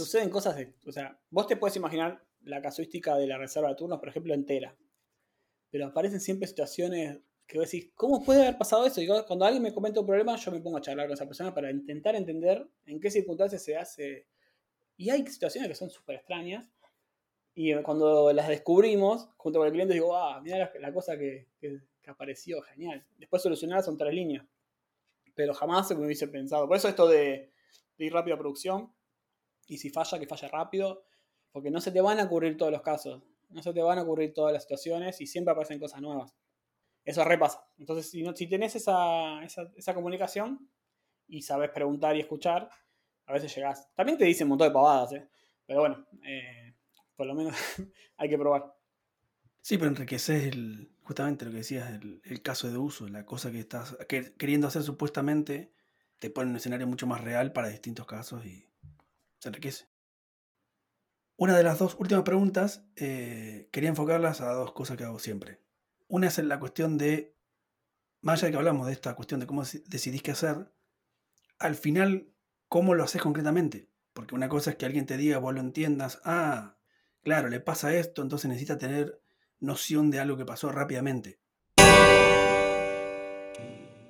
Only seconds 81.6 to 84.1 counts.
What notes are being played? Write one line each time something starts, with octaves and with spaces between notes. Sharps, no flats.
D4 G4 B4 C#5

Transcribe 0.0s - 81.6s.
Suceden cosas de. O sea, vos te puedes imaginar la casuística de la reserva de turnos, por ejemplo, entera. Pero aparecen siempre situaciones que vos decís, ¿cómo puede haber pasado eso? Y cuando alguien me comenta un problema, yo me pongo a charlar con esa persona para intentar entender en qué circunstancias se hace. Y hay situaciones que son súper extrañas. Y cuando las descubrimos, junto con el cliente, digo, ah, mira la, cosa que, que, apareció, genial. Después solucionadas son tres líneas. Pero jamás se me hubiese pensado. Por eso esto de ir rápido a producción. Y si falla, que falle rápido. Porque no se te van a ocurrir todos los casos. No se te van a ocurrir todas las situaciones y siempre aparecen cosas nuevas. Eso repasa. Entonces, si, no, si tenés esa, comunicación y sabes preguntar y escuchar, a veces llegás. También te dicen un montón de pavadas, ¿eh? Pero bueno, eh, por lo menos hay que probar. Sí, pero enriqueces el, justamente lo que decías, el, caso de uso, la cosa que estás queriendo hacer supuestamente te pone un escenario mucho más real para distintos casos y se enriquece. Una de las dos últimas preguntas eh, quería enfocarlas a dos cosas que hago siempre. Una es la cuestión de, más allá de que hablamos de esta cuestión de cómo decidís qué hacer, al final, ¿cómo lo haces concretamente? Porque una cosa es que alguien te diga, vos lo entiendas, ah, claro, le pasa esto, entonces necesita tener noción de algo que pasó rápidamente.